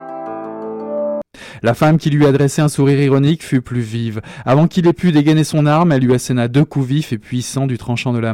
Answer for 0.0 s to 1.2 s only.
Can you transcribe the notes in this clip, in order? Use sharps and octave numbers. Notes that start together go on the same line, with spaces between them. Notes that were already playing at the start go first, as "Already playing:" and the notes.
Already playing: E3 C4 G4
E4
A2
A3
A2
D4
E4